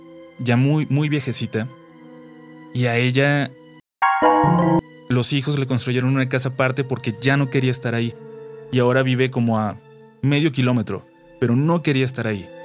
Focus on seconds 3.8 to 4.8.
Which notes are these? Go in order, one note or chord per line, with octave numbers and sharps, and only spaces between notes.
G5 A#5 C6 C#6 F6 G#6
D#4 B4 F5 G#5 A#5
D3 F3
E4 C5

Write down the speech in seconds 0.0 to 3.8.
ya muy, muy viejecita, y a ella